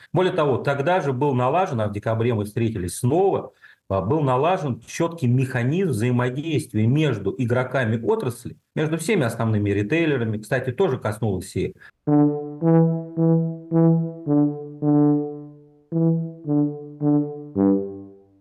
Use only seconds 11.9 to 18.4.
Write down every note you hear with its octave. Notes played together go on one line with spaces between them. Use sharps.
D3
E3
E3
E3
D3
D3
E3
D3
D3
G2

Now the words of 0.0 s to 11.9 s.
Более того, тогда же был налажен, а в декабре мы встретились снова, а, был налажен четкий механизм взаимодействия между игроками отрасли, между всеми основными ритейлерами. Кстати, тоже коснулось и